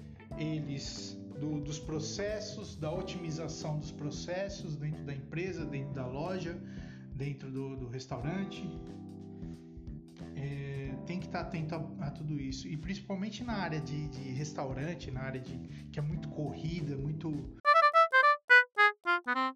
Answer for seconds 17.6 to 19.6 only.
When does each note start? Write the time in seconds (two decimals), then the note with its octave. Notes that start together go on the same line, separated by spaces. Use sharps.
17.66 D5
17.75 E5
17.82 D5
17.95 E5
18.13 C5
18.23 D5
18.50 B4
18.78 G#4
19.07 F4
19.27 B3
19.35 C4